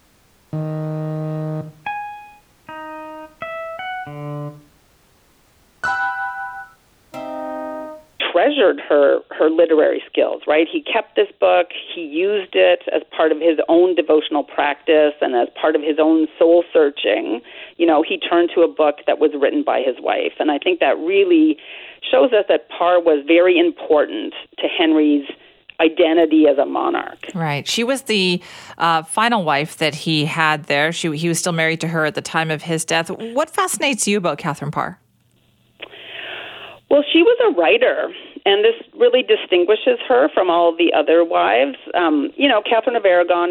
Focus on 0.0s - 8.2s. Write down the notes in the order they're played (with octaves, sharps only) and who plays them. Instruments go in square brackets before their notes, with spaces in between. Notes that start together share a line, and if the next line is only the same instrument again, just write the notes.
[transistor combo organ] D#3
[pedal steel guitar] G#5
D#4
E5
F#5
D3
[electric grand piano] G5 B5 E6 F#6
[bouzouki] C4 G4 E5 [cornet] D#4